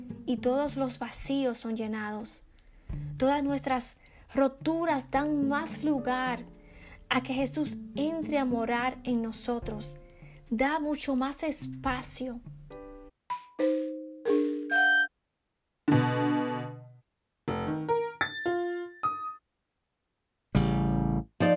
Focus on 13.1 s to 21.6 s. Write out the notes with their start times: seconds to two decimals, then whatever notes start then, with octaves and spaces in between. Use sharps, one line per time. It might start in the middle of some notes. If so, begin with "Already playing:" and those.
13.30 B5
13.59 D#4 B4 C5
14.25 D4 G#4 A#4
14.71 F5 F#5 G6
15.88 B2 D3
17.48 F1
17.67 D#3
17.89 A#4
18.21 A6
18.46 F4
19.03 D#6
20.55 A1 C#3 G3
21.40 F3 D#4 D5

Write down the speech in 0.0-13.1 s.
y todos los vacíos son llenados. Todas nuestras roturas dan más lugar a que Jesús entre a morar en nosotros. Da mucho más espacio